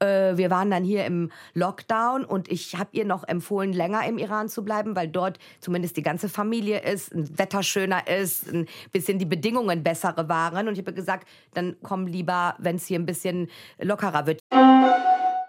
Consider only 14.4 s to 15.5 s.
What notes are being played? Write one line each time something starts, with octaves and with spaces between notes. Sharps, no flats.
C4
F#5